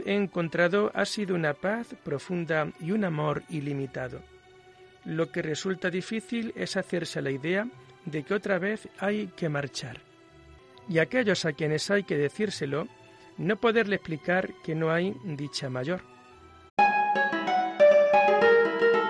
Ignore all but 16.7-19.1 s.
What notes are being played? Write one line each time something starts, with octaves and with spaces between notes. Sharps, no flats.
G#5
C#5
E4
F#5
D5
D5
G#5
G#4
A#4
E4
A#4
A4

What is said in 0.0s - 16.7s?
he encontrado ha sido una paz profunda y un amor ilimitado. Lo que resulta difícil es hacerse la idea de que otra vez hay que marchar. Y aquellos a quienes hay que decírselo no poderle explicar que no hay dicha mayor.